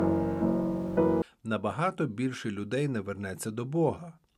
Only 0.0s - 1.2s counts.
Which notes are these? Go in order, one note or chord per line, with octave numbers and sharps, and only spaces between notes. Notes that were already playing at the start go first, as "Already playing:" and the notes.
Already playing: F#1 F#2 E3 A#4
F#1 F#2 E3
F#2 E3 A#3 B4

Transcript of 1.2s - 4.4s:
набагато більше людей не вернеться до Бога,